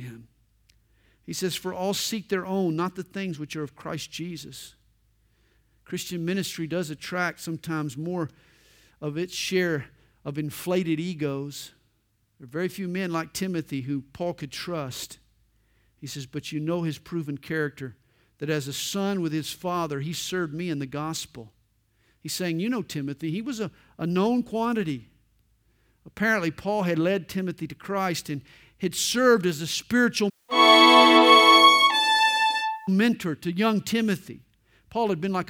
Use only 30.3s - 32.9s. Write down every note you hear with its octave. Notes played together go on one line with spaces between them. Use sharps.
B3 E4 A4 C#6
C#6
A5